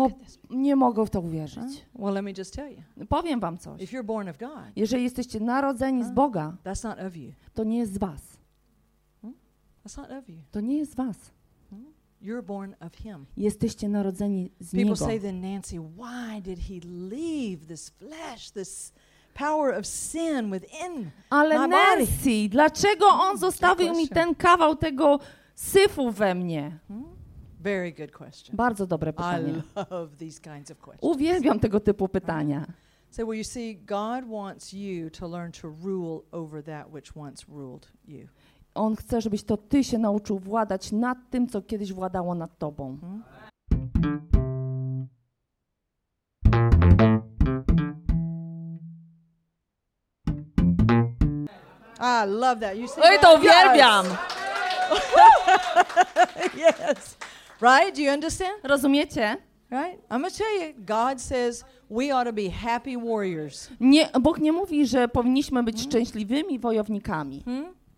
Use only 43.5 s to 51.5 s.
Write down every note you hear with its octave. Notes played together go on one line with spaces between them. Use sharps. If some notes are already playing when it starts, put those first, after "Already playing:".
C3
E3
D3
C3
A2
A#2
E2
F2
G2
A2
D3
C3
E3
D3
E3
D3
F2
A2
A#2
D3